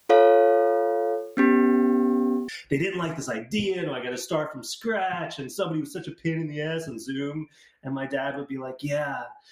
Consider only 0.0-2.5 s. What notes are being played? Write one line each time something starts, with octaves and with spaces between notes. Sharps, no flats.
F4 A4 C#5 F5
B3 C#4 G4